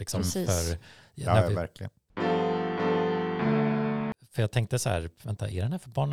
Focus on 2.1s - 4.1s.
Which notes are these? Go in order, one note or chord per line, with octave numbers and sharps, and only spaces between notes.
G2 F3 B3 F4 A4
G2 F3 B3 F4 A4
D2 D3 A3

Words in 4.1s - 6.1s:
för jag tänkte så här, vänta, är den här för barn?